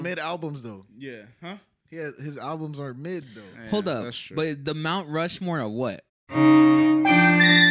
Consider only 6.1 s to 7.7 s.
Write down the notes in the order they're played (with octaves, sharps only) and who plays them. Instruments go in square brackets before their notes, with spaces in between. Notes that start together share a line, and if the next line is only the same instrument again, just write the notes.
[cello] C#3 D#4
[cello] F3 D4 [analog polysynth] G5
[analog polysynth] A6 A#6